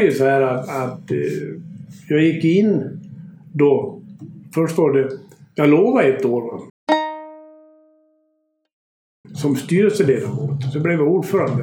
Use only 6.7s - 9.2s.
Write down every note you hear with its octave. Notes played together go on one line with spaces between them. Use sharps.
D#4 A#5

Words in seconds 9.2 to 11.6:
som styrelseledamot. Så blev jag ordförande.